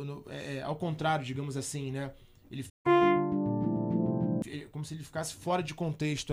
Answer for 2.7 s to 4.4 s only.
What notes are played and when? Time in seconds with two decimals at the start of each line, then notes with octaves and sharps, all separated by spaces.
2.86 D3 F4
3.02 G3 D4
3.16 D3
3.32 G3 D4
3.46 A#2
3.61 F3 A3 C4 E4
3.76 A#2
3.91 F3 A3 C4 E4
4.06 C3
4.21 E3 G3 D4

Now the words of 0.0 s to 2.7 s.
no- é, é, ao contrário, digamos assim, né? Ele,